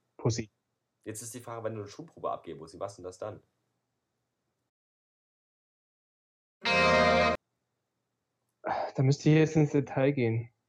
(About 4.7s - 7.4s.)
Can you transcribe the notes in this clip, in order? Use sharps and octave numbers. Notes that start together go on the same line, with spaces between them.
E2 G3 A#3 C5 D#5 D#6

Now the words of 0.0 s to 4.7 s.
Pussy. Jetzt ist die Frage, wenn du eine Schulprobe abgeben musst, wie machst du das dann?